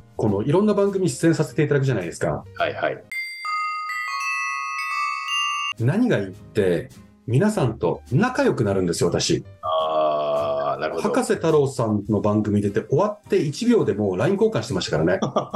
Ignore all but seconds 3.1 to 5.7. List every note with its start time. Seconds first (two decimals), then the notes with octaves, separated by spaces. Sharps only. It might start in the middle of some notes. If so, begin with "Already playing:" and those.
3.12 C7
3.45 D#6
3.89 B6
4.08 C#6
4.20 E7
4.79 C#7
4.91 D6
5.28 F7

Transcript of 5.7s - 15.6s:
何がいいって、皆さんと仲良くなるんですよ、私。あー、なるほど。博士太郎さんの番組出て終わって1秒でもう LINE 交換してましたからね。